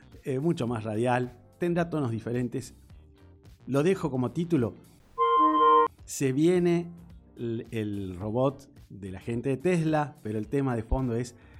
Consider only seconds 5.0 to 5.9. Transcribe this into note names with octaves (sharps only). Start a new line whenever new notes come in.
A#4 C6
D#4
C6
A#4